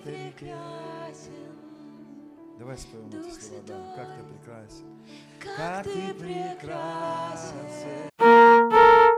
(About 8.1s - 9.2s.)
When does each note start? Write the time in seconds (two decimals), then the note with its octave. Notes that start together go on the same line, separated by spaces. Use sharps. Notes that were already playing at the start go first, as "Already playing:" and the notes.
8.21 A#3 A#4
8.72 A4 A#4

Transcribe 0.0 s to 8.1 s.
этой реке. Давай споем Дух эти слова, да. Как ты прекрасен. Как Ты прекрасен.